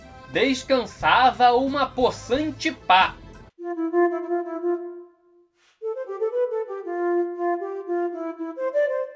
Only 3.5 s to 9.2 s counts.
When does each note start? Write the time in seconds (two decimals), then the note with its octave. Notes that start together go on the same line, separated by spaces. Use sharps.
3.58 F4
3.75 E4
3.93 F4
4.09 E4
4.21 E4
4.28 F4
4.44 E4
4.62 F4
5.82 A4
5.94 C5
6.07 G4
6.20 A4
6.32 B4
6.50 A4
6.67 G4
6.84 F4
7.35 F4
7.61 G4
7.87 F4
8.13 E4
8.38 E4
8.56 C5
8.73 D5
8.89 C5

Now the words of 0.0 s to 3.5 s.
descansava uma possante pá